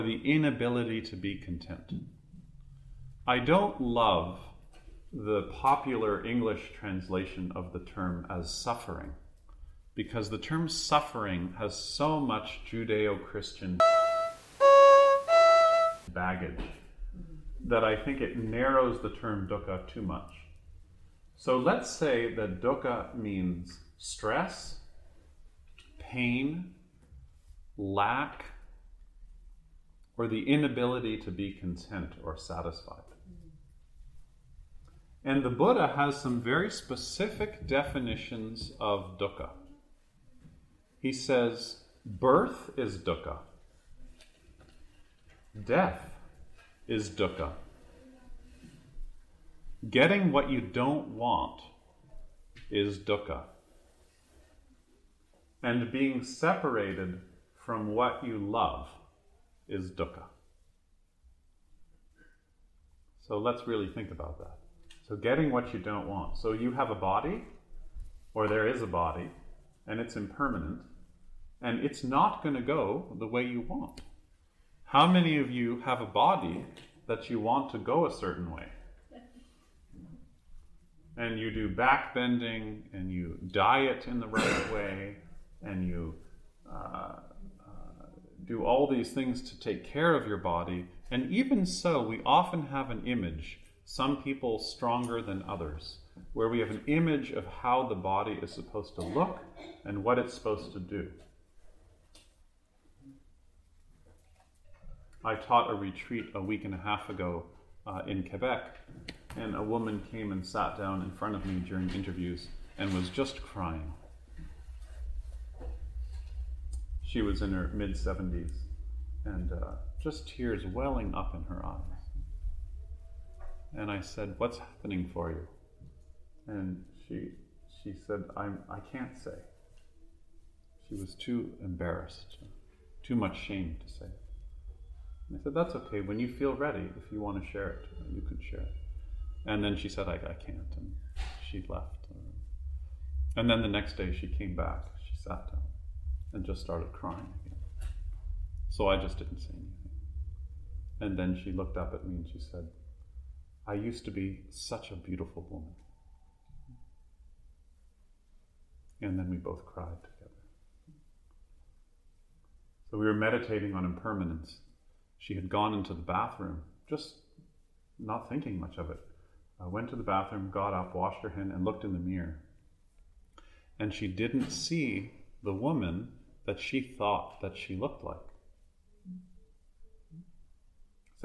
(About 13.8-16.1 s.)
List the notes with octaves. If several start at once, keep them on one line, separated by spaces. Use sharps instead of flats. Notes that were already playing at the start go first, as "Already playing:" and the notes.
Already playing: E5
C#5
E5